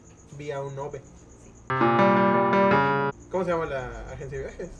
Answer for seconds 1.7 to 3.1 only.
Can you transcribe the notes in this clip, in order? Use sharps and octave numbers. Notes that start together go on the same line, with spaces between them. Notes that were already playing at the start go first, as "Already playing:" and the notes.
Already playing: C3
A#2
G3
G3
G3
G3
C#3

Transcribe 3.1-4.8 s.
¿Cómo se llama la agencia de viajes?